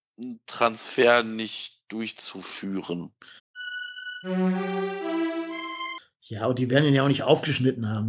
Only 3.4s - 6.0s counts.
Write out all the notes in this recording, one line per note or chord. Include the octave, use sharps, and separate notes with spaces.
F#6
F#3
G4
E4
C6